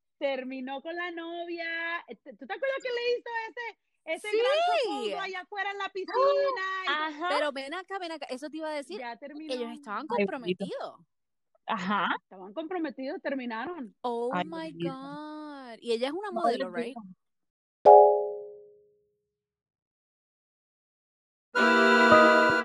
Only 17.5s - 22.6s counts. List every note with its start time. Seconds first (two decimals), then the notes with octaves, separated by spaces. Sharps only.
17.85 G#4 C5 D5 E5 F#5 G#5
21.55 A#3 E4 G4 B4 F6
22.12 D#5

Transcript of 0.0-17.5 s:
terminó con la novia. Este, ¿Tú te acuerdas que le hizo ese, ese sí. gran allá afuera en la piscina? Ajá. Pero ven acá, ven acá. Eso te iba a decir. Ya terminó. Ellos estaban comprometidos. Ajá. Estaban comprometidos, terminaron. Oh my God. Y ella es una modelo, ¿right?